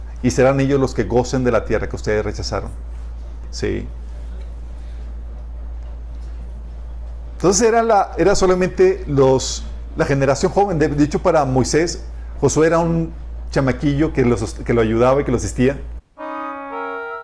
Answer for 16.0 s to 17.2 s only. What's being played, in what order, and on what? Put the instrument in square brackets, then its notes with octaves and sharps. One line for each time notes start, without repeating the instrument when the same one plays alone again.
[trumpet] C#4 [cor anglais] D#4 [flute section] B5 D6 D#6
[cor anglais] A#4 [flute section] E5 G5 E6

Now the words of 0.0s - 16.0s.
y serán ellos los que gocen de la tierra que ustedes rechazaron. Sí. Entonces era, la, era solamente los, la generación joven. De, hecho, para Moisés, Josué era un chamaquillo que, los, que lo ayudaba y que lo asistía.